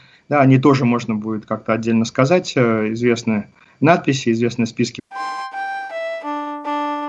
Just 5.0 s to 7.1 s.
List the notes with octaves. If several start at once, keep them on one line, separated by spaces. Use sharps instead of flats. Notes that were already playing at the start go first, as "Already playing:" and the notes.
G5 C6
G5
E5
D4
D4